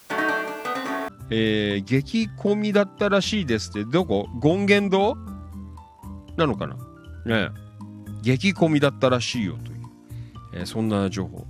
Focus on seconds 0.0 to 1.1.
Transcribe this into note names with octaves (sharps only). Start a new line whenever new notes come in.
A2 F#3 A3 D4
D#4
D4
D4
B3
C4
A2 F#3 A3 C#4